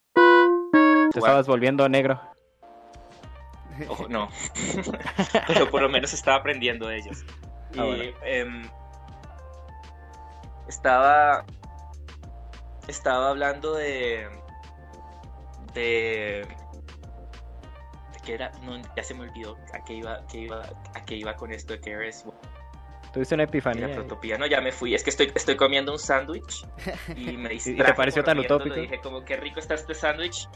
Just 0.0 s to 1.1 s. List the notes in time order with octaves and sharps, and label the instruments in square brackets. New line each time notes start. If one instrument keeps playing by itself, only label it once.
[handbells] F4 [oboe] B4
[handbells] D#4 [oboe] C#5
[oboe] C#5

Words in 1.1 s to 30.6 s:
te estabas volviendo negro. Oh, no, pero por lo menos estaba aprendiendo de ellos. Ah, y em, estaba, estaba hablando de, de que era, no, ya se me olvidó a qué iba, qué iba, a qué iba con esto de KRS Tuviste una epifanía. La no, ya me fui. Es que estoy, estoy comiendo un sándwich y me distraje. ¿Y te pareció tan utópico? Dije, como, qué rico está este sándwich.